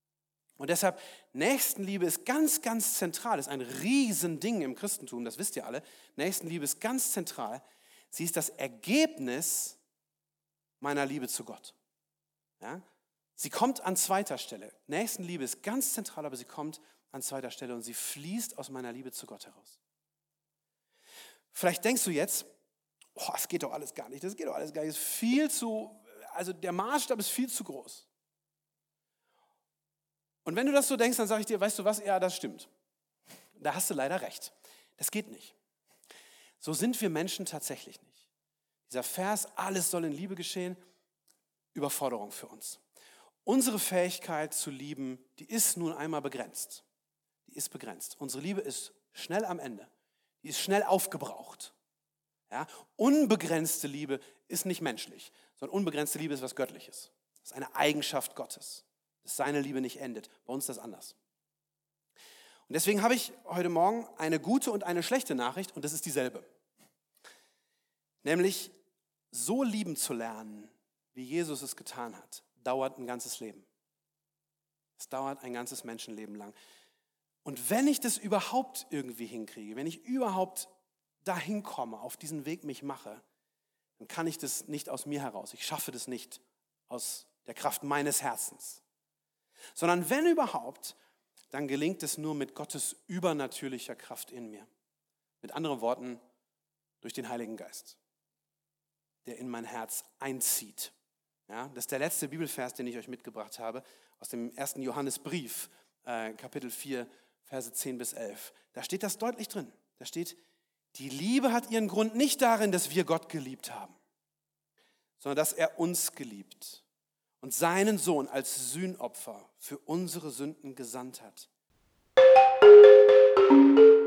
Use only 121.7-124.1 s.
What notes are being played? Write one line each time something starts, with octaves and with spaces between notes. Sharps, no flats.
C5
G5
G#4
C5
C5
G4
C#4
A4